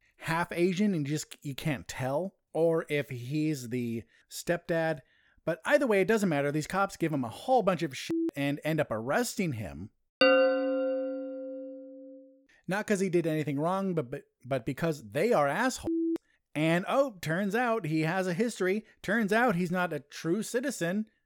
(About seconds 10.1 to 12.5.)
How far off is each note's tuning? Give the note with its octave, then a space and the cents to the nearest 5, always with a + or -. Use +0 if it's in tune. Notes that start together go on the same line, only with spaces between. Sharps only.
C#4 +0 C5 +0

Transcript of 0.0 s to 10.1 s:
half Asian and just you can't tell, or if he's the stepdad. But either way, it doesn't matter. These cops give him a whole bunch of shit and end up arresting him,